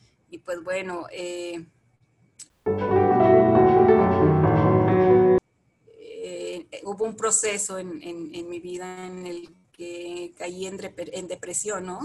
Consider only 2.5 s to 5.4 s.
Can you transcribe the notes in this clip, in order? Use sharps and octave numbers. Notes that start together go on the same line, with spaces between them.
G1 A4
B4
G2 F#4
G4
B2 F#4
E4
F#4
A3
F#4
D#2 F#4
A3 G4
A4
F#2 G4
D#3
A1
F#3
F#3
B3